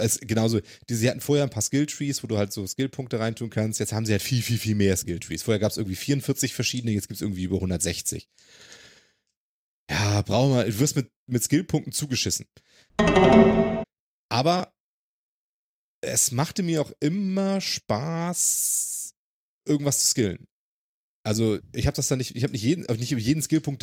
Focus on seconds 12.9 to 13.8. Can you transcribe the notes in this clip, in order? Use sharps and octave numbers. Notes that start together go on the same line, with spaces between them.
G#3
D4
F#3
C3
A3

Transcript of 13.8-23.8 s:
Aber es machte mir auch immer Spaß, irgendwas zu skillen. Also ich habe das dann nicht, ich habe nicht jeden, also nicht über jeden Skillpunkt